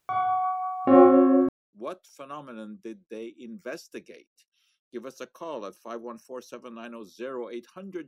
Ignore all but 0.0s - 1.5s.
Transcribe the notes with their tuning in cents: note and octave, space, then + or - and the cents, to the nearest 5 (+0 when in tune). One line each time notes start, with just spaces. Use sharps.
F#5 +0 C#6 +35
C4 +30 F#4 -35 C#5 +10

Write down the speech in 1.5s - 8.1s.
What phenomenon did they investigate? Give us a call at 514-790-0800.